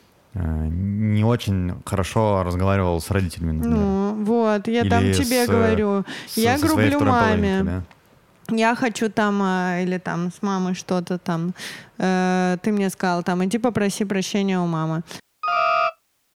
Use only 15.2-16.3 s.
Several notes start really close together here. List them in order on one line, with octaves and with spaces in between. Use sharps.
D#6 F5 D6 E5